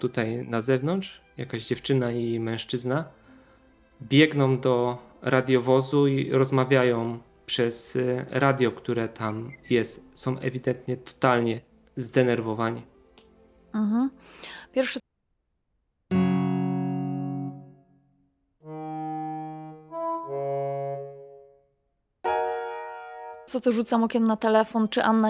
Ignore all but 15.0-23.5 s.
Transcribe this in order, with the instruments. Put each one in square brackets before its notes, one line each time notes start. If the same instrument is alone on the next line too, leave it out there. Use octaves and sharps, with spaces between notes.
[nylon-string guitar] C#3 F#3
[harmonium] D#3
E4
C#3
[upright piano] F#4 A#4 D#5 G#5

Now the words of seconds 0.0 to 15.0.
tutaj na zewnątrz, jakaś dziewczyna i mężczyzna, biegną do radiowozu i rozmawiają przez e, radio, które tam jest. Są ewidentnie totalnie zdenerwowani. Mhm. Pierwsze